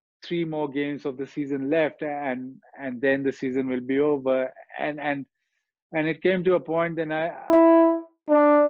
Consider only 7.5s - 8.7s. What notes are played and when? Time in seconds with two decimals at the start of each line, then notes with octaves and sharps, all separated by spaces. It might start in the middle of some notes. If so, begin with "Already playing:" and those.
Already playing: E4
8.29 D4